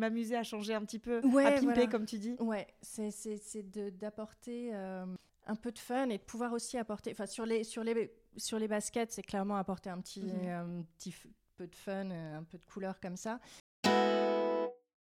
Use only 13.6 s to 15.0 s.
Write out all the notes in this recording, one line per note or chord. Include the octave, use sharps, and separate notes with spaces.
G#3 A3 B3 E4 F#4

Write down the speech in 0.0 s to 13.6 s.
m'amuser à changer un petit peu, Ouais, à pimper, voilà. comme tu dis. Ouais, c'est c'est- c'est de- d'apporter euh, un peu de fun et de pouvoir aussi apporter. Enfin, sur les, sur les, sur les baskets, c'est clairement apporter un petit, Mhm. un petit peu de fun, un peu de couleur comme ça.